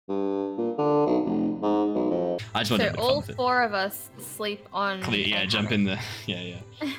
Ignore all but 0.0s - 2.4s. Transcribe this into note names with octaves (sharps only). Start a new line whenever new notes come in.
G2
A#2
D3
B1
F1
G#2
B1
F2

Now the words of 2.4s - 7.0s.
I just So wanted to have all fun four of us sleep on. Clear, yeah, jump hammock. in the yeah, yeah.